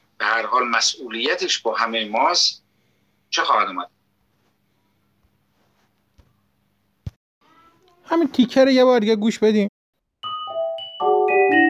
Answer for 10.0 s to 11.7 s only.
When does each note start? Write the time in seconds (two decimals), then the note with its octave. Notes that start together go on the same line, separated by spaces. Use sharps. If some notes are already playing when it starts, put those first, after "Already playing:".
10.23 D#6 F#7
10.47 E5 G5
10.78 F#7
11.00 F#4 G#4 D5 F#5 A5 D6
11.28 G4 D5 F#5 G#5 B6 D#7
11.49 D4 E4 F#5 A#6 E7 F#7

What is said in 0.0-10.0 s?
به هر حال مسئولیتش با همه ماست. چه خواهد اومد؟ همین تیکر یه بار دیگه گوش بدیم.